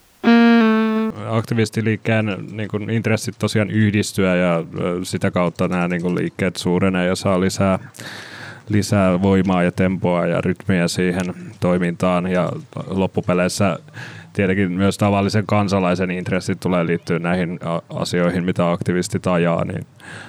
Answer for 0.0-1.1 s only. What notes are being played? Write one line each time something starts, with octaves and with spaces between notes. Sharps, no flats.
A#3
A3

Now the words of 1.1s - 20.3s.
aktivistiliikkeen niin kuin intressit tosiaan yhdistyä ja sitä kautta nämä niin kuin liikkeet suurenee ja saa lisää, lisää voimaa ja tempoa ja rytmiä siihen toimintaan ja loppupeleissä tietenkin myös tavallisen kansalaisen intressit tulee liittyä näihin asioihin, mitä aktivistit ajaa, niin